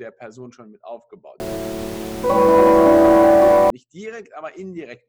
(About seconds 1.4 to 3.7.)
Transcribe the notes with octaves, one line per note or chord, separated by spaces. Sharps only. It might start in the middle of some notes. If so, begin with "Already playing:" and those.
Already playing: A2 F#3 A3
B4
A2 G3 C#5
E4
F#4
E4
D4
F#4
G4
F#4